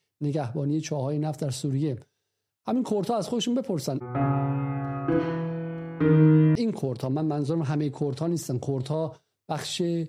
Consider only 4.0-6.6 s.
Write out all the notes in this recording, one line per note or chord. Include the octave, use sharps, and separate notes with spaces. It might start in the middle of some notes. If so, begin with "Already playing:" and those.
Already playing: B2
C#3
E3
D#3